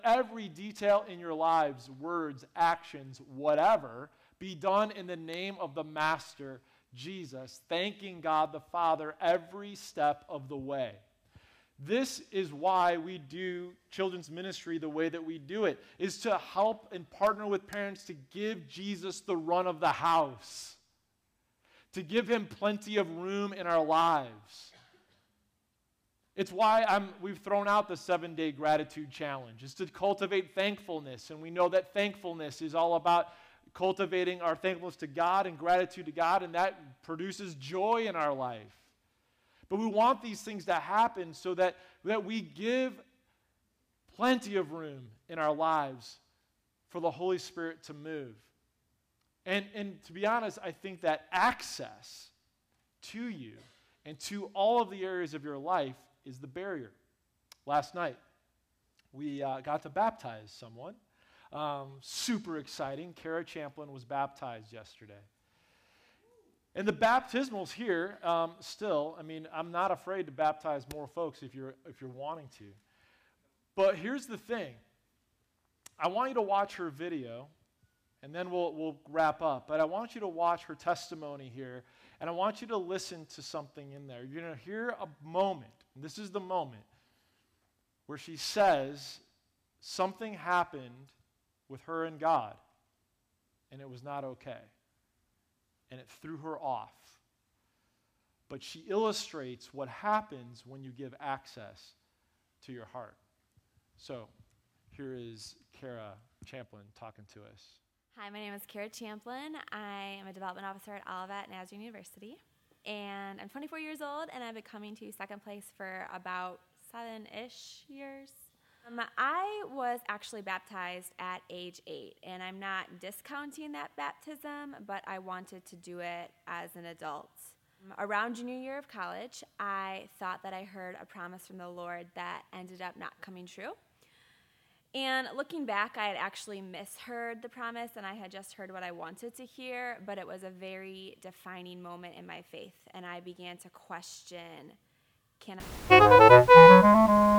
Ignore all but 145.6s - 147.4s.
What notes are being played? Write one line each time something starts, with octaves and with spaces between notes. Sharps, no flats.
G#2 F#4
G#4
G#2
B4
A2 A4
B2 B4
B4
E3
F#3
G#3
A3
G#3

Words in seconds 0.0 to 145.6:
every detail in your lives, words, actions, whatever, be done in the name of the Master Jesus, thanking God the Father every step of the way. This is why we do children's ministry the way that we do it, is to help and partner with parents to give Jesus the run of the house, to give him plenty of room in our lives. It's why I'm, we've thrown out the seven day gratitude challenge, is to cultivate thankfulness. And we know that thankfulness is all about cultivating our thankfulness to God and gratitude to God, and that produces joy in our life. But we want these things to happen so that, that we give plenty of room in our lives for the Holy Spirit to move. And, and to be honest, I think that access to you and to all of the areas of your life is the barrier. Last night, we uh, got to baptize someone. Um, super exciting. Kara Champlin was baptized yesterday. And the baptismals here, um, still, I mean, I'm not afraid to baptize more folks if you're, if you're wanting to. But here's the thing I want you to watch her video, and then we'll, we'll wrap up. But I want you to watch her testimony here, and I want you to listen to something in there. You're going to hear a moment, this is the moment, where she says something happened with her and God, and it was not okay. And it threw her off. But she illustrates what happens when you give access to your heart. So here is Kara Champlin talking to us. Hi, my name is Kara Champlin. I am a development officer at Olivet Nazarene University. And I'm 24 years old, and I've been coming to second place for about seven ish years. Um, I was actually baptized at age eight, and I'm not discounting that baptism, but I wanted to do it as an adult. Um, around junior year of college, I thought that I heard a promise from the Lord that ended up not coming true. And looking back, I had actually misheard the promise and I had just heard what I wanted to hear, but it was a very defining moment in my faith. And I began to question can